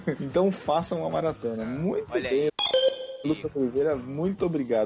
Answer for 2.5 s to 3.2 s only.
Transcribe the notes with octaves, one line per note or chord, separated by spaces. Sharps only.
G#5
F5
C5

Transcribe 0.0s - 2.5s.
então façam uma maratona. Muito Olha bem, aí.